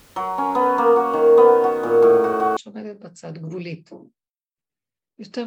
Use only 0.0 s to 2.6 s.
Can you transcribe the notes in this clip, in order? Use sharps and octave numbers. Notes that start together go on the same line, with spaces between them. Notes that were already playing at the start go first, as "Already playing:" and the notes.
F#3
C#4
B3
A#3
F#4
D#3
B3
F#4
A#2
A2
F#4
F#4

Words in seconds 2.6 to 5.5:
שעומדת בצד, גבולית. יותר